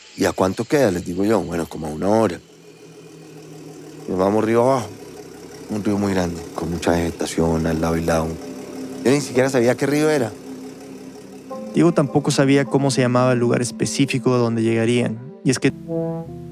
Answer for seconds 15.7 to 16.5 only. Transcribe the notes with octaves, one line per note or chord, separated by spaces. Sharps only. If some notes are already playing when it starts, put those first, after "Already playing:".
Already playing: E2 D3 F3 A3 E4
E3
E2 C3 E3 B3 F4